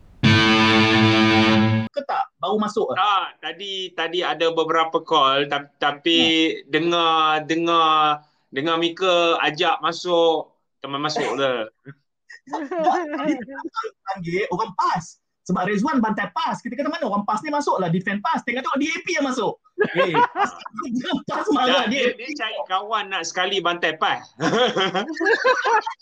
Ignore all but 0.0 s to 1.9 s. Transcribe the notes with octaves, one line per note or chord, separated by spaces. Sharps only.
A2 A3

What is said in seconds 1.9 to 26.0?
Ke tak? Baru masuk ke? Tak, tadi tadi ada beberapa call tapi, tapi dengar dengar dengar Mika ajak masuk, teman masuk lah. Panggil orang PAS. Sebab Rezwan bantai PAS. Kita kata mana orang PAS ni masuk lah. Defend PAS. Tengok-tengok DAP yang masuk. Eh, PAS marah dia, DAP. dia cari kawan nak sekali bantai pas.